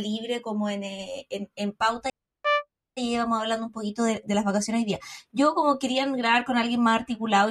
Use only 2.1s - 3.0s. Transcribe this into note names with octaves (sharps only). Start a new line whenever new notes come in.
D5